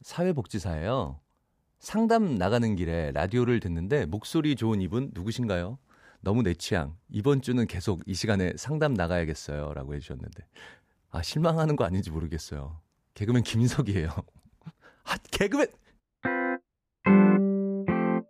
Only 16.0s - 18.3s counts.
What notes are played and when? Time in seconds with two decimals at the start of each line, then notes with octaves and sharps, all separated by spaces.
16.25 C4 F4 B4
17.06 F3 G3 B3 D4 A4 C5
17.88 F3 A3 C4 G4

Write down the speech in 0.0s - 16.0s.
사회복지사예요. 상담 나가는 길에 라디오를 듣는데 목소리 좋은 이분 누구신가요? 너무 내 취향. 이번 주는 계속 이 시간에 상담 나가야겠어요. 라고 해주셨는데. 아, 실망하는 거 아닌지 모르겠어요. 개그맨 김인석이에요. 아, 개그맨!